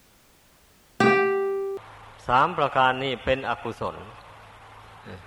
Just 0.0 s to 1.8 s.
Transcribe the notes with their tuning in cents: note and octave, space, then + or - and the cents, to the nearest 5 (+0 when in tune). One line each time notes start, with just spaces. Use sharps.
G4 +0